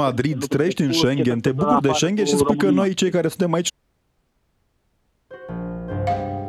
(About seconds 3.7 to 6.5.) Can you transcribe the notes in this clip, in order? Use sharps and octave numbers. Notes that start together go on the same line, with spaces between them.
F#4 C5
A#1
C2 G2 C5
G3 G#3 B3 F5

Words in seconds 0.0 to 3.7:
Madrid, lucruri trăiești în cu Schengen, te ce bucuri de fac Schengen cu și spui că România. noi, cei care suntem aici,